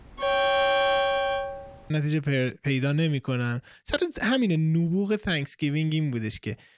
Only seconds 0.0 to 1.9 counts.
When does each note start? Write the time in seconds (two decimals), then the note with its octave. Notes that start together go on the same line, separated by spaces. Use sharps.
0.20 C#5 G5